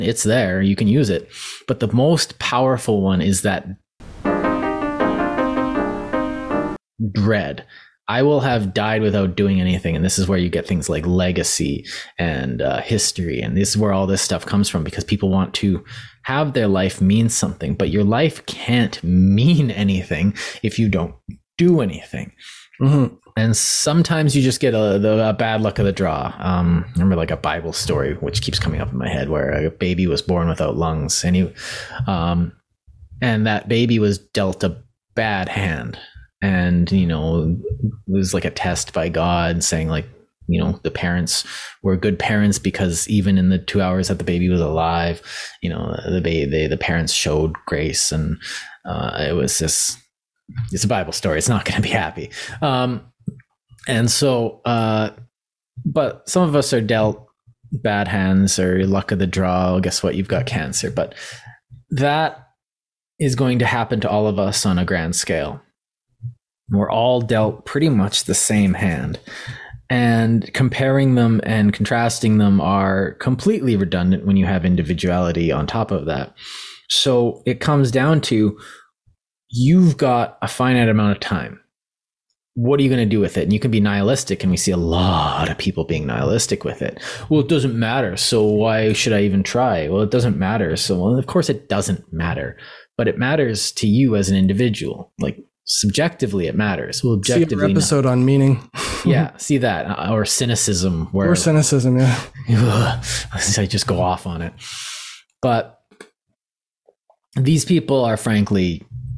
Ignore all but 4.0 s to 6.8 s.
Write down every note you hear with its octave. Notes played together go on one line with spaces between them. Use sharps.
G#1 G2 F3 G#3 D4
C4 D#4
D#4 G4
D4
C2 A#2 F3 G#3 C4 D#4
D4 F4
C4 D#4
C4 D#4
C2 A#2 G#3 D4
C4 D#4
G#1 D#3 G3 D4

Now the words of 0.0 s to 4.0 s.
it's there. You can use it. But the most powerful one is that